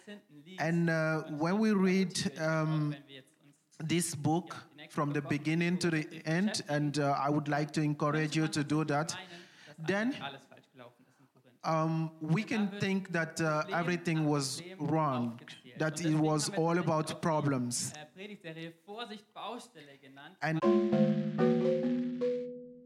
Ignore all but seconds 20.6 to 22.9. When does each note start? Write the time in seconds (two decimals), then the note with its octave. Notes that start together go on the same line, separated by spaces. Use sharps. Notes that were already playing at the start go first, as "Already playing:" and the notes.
20.62 G#3 A3 F4 C#5 C6
20.92 D#3 G#3 A3 C5
21.38 E3 A#3 F#4 B4
21.61 F#4 C5
21.83 B3
22.21 B4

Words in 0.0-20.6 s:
hinten liest, And uh, when we read um, this book from the beginning to the end, and uh, I would like to encourage you to do that, then um, we can think that uh, everything was wrong, that it was all about problems. And